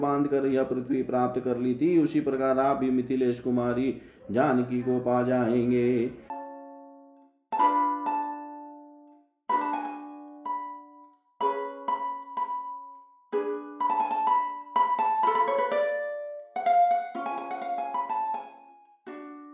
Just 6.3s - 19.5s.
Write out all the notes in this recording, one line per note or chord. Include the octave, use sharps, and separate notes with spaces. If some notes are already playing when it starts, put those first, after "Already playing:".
Already playing: C#4 F4 A5
A5
D4 F4 B4 B5
A5
D4 F#4 B4 B5
A5
G#5
G#5
B5
C#4 G#4 B4 B5
B5
B5
D4 G#4 B4
B5
A5
G#5
A5
B5
B5
A5
F4 A4 B5
B5
C#5
B4
D5
F#5
F5
F#5
C#4 F4
G#5
G#5
F#5
F5
G#5
B5
A5
G#5
D4 F#4